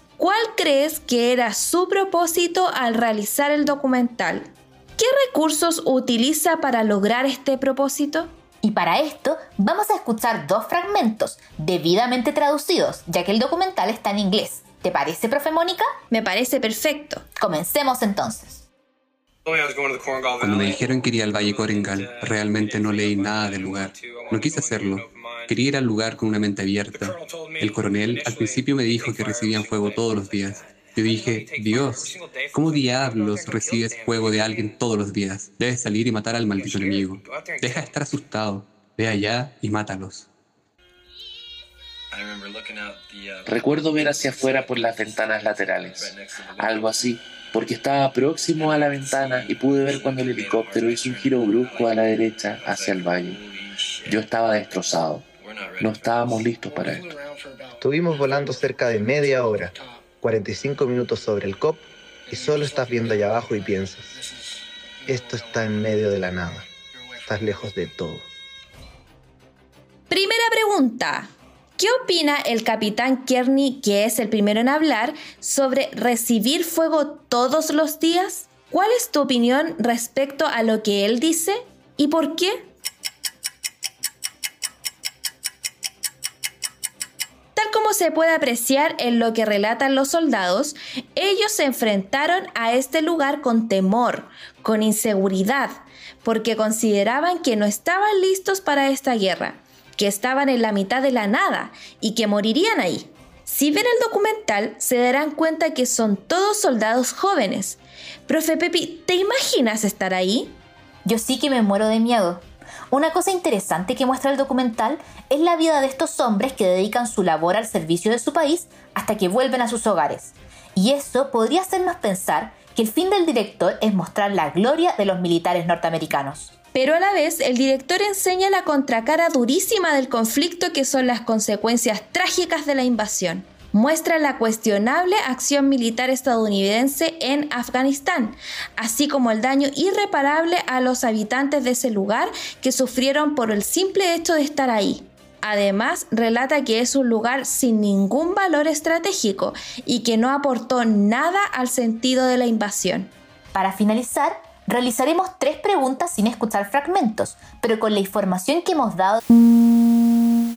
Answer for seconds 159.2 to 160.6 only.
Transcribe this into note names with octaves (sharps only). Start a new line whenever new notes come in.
A#3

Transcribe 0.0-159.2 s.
¿cuál crees que era su propósito al realizar el documental? ¿Qué recursos utiliza para lograr este propósito? Y para esto vamos a escuchar dos fragmentos debidamente traducidos, ya que el documental está en inglés. ¿Te parece, profe Mónica? Me parece perfecto. Comencemos entonces. Cuando me dijeron que iría al Valle Corengal, realmente no leí nada del lugar. No quise hacerlo. Quería ir al lugar con una mente abierta. El coronel al principio me dijo que recibían fuego todos los días. Yo dije, Dios, ¿cómo diablos recibes fuego de alguien todos los días? Debes salir y matar al maldito enemigo. Deja de estar asustado. Ve allá y mátalos. Recuerdo ver hacia afuera por las ventanas laterales, algo así, porque estaba próximo a la ventana y pude ver cuando el helicóptero hizo un giro brusco a la derecha hacia el valle. Yo estaba destrozado. No estábamos listos para esto. Estuvimos volando cerca de media hora, 45 minutos sobre el COP y solo estás viendo allá abajo y piensas, esto está en medio de la nada, estás lejos de todo. Primera pregunta. ¿Qué opina el capitán Kearney, que es el primero en hablar, sobre recibir fuego todos los días? ¿Cuál es tu opinión respecto a lo que él dice y por qué? Tal como se puede apreciar en lo que relatan los soldados, ellos se enfrentaron a este lugar con temor, con inseguridad, porque consideraban que no estaban listos para esta guerra que estaban en la mitad de la nada y que morirían ahí. Si ven el documental, se darán cuenta que son todos soldados jóvenes. Profe Pepi, ¿te imaginas estar ahí? Yo sí que me muero de miedo. Una cosa interesante que muestra el documental es la vida de estos hombres que dedican su labor al servicio de su país hasta que vuelven a sus hogares. Y eso podría hacernos pensar que el fin del director es mostrar la gloria de los militares norteamericanos pero a la vez el director enseña la contracara durísima del conflicto que son las consecuencias trágicas de la invasión. Muestra la cuestionable acción militar estadounidense en Afganistán, así como el daño irreparable a los habitantes de ese lugar que sufrieron por el simple hecho de estar ahí. Además, relata que es un lugar sin ningún valor estratégico y que no aportó nada al sentido de la invasión. Para finalizar, Realizaremos tres preguntas sin escuchar fragmentos, pero con la información que hemos dado